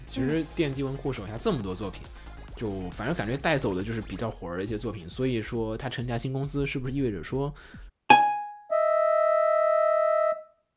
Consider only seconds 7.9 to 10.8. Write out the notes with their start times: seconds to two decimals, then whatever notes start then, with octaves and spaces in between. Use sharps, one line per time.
8.10 G#5
8.71 D#5 E5